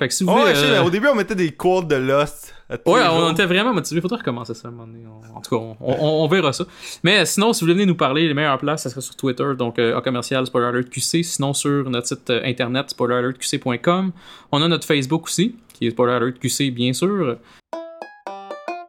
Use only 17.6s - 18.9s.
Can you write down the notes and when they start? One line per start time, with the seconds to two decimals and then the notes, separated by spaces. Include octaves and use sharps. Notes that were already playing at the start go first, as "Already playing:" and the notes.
17.73 E4
18.02 G#5
18.27 G3
18.51 D5
18.68 F4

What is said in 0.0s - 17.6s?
Fait que si vous Oh, voulez. euh, au début, on mettait des quotes de Lost. Ouais, on était vraiment motivés. Faudrait recommencer ça à un moment donné. On- En tout cas, on, verra ça. Mais sinon, si vous voulez venir nous parler, les meilleures places, ça serait sur Twitter, donc euh, A commercial Spoiler Alert QC. Sinon, sur notre site euh, internet, spoileralertqc.com. On a notre Facebook aussi, qui est Spoiler Alert QC, bien sûr.